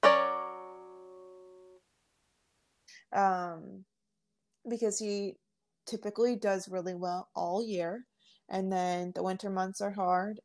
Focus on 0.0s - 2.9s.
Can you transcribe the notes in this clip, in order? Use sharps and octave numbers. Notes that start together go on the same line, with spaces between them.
F#3 C#4 A#4 C#5 D5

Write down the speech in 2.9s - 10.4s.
Um because he typically does really well all year. And then the winter months are hard.